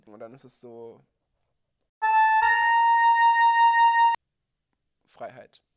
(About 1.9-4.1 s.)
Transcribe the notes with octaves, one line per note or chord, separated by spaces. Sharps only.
A5
A#5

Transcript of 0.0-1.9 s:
Und dann ist es so